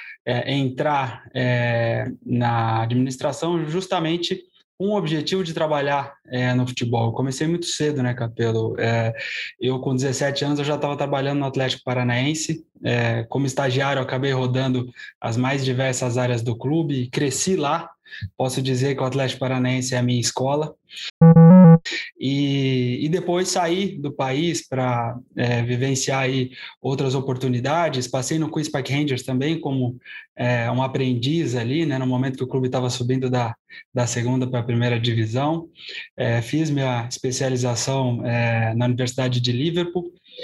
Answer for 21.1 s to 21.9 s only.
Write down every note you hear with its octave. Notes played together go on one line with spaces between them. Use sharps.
E3
E3
F#3
E3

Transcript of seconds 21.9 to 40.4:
E, e depois saí do país para é, vivenciar aí outras oportunidades. Passei no Queen's Park Rangers também como é, um aprendiz ali, né, no momento que o clube estava subindo da, da segunda para a primeira divisão. É, fiz minha especialização é, na Universidade de Liverpool